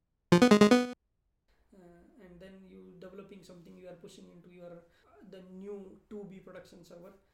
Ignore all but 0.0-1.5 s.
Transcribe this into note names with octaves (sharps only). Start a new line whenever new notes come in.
F3
B3
G#3
G#3
B3